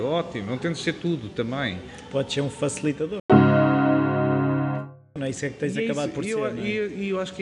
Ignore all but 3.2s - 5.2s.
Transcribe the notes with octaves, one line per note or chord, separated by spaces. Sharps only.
G#2 C#3 G#3 D#4 F#4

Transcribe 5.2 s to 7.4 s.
não é? Isso é que tens e é acabado por e ser. Eu, é? e, eu, eu acho que